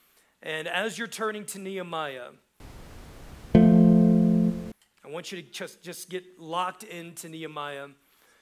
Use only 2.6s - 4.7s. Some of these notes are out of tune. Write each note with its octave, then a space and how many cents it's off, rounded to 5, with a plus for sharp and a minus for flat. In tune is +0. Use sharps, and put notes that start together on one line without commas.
F3 +0 A3 +0